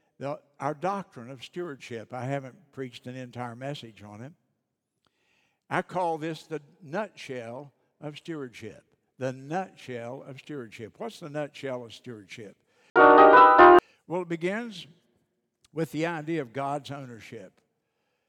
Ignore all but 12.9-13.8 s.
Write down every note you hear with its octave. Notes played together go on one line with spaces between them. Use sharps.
D4 D#4 F#4 A#4
G4 D#5
B4 E6
D#4 F4 G4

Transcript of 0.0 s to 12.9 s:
the, our doctrine of stewardship. I haven't preached an entire message on it. I call this the nutshell of stewardship the nutshell of stewardship. What's the nutshell of stewardship?